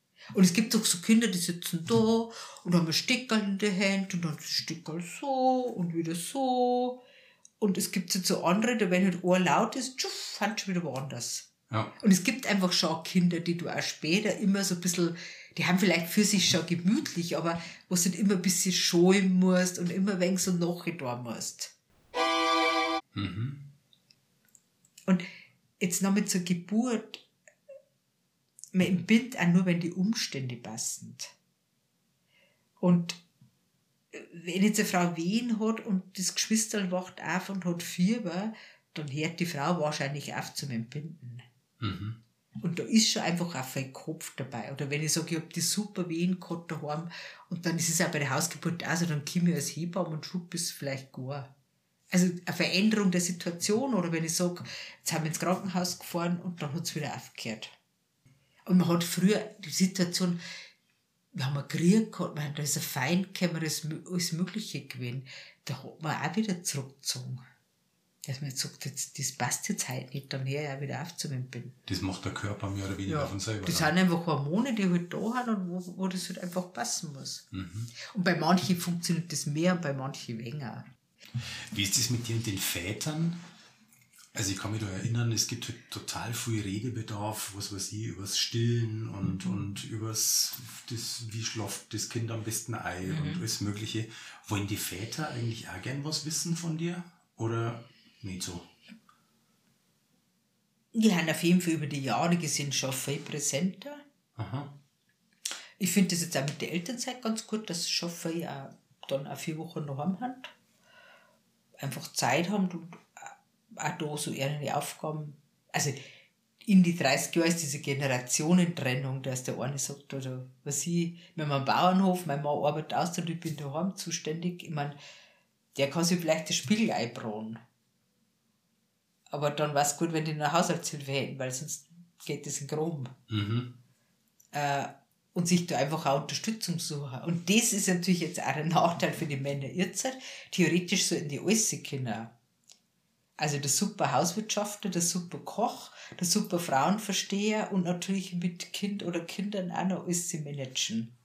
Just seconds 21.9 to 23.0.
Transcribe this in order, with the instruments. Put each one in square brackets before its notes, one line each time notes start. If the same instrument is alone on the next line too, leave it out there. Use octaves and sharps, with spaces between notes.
[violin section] E4 B4 G5 C6 D6